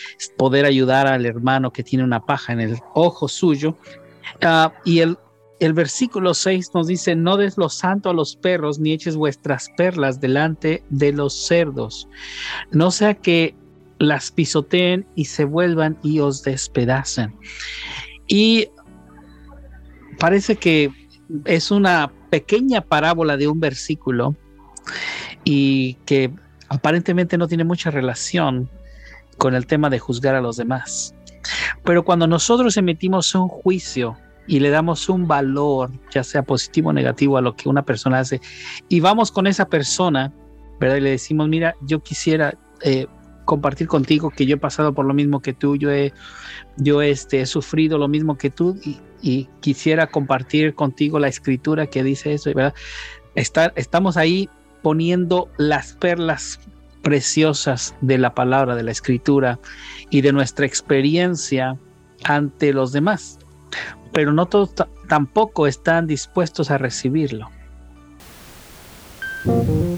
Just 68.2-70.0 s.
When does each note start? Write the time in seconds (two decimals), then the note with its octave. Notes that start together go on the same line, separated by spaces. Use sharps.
69.22 G6
69.45 G2 B2 F3 A#3
69.64 B1 F2 G#2 D#3
69.81 F3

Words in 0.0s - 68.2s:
poder ayudar al hermano que tiene una paja en el ojo suyo. Ah, y el, el versículo 6 nos dice, no des lo santo a los perros, ni eches vuestras perlas delante de los cerdos, no sea que las pisoteen y se vuelvan y os despedacen. Y parece que es una pequeña parábola de un versículo y que aparentemente no tiene mucha relación con el tema de juzgar a los demás. Pero cuando nosotros emitimos un juicio y le damos un valor, ya sea positivo o negativo, a lo que una persona hace, y vamos con esa persona, ¿verdad? Y le decimos, mira, yo quisiera eh, compartir contigo que yo he pasado por lo mismo que tú, yo he, yo este, he sufrido lo mismo que tú y, quisiera compartir contigo la escritura que dice eso, ¿verdad? estamos ahí poniendo las perlas preciosas de la palabra, de la escritura y de nuestra experiencia ante los demás, pero no todos tampoco están dispuestos a recibirlo.